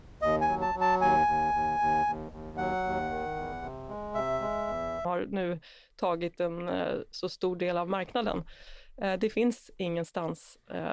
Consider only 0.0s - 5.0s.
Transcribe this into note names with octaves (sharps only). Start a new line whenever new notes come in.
D#2 D#5
G#5
F#3
A5
F#3
A5
D#2 G#5
D#2
D#2
D#2
D#2
D#2
F#3 F#5
D#2
D#3
E2
C3
G#3
C3 E5
G#3
E2